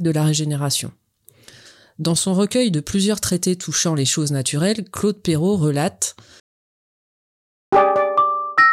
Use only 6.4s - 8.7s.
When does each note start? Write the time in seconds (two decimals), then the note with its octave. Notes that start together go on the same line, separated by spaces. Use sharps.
7.72 G4 G#4 D5
7.96 D5
8.18 D6
8.58 E6 A#6